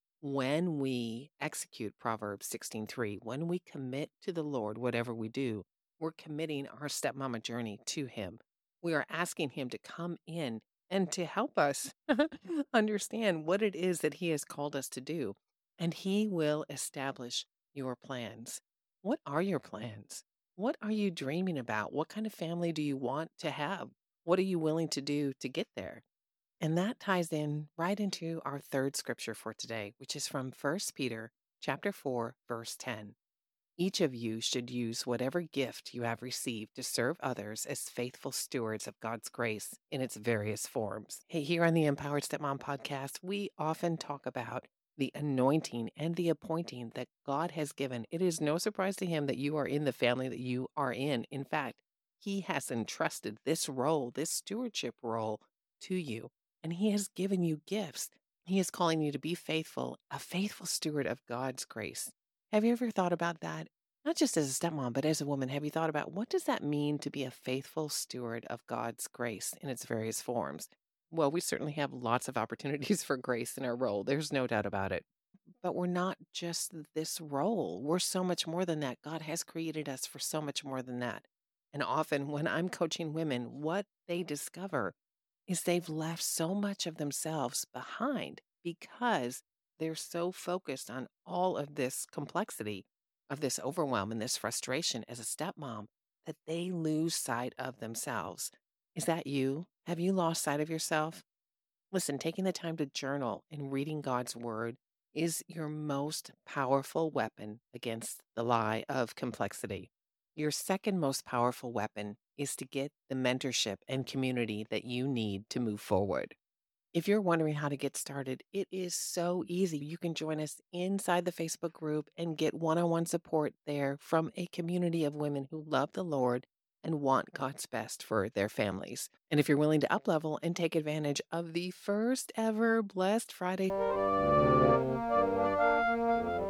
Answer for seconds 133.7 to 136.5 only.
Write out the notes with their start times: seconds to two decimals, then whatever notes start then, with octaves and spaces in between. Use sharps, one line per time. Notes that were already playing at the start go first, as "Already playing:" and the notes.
Already playing: G3
133.79 A#4
133.87 G2 C5
133.95 D5
134.12 D2
134.36 C3
134.61 A#3
134.86 A#3
135.10 G2 D5
135.34 D4
135.43 D5
135.59 A#3 F5
135.85 A#3
136.08 F2 F5
136.26 F5
136.34 G3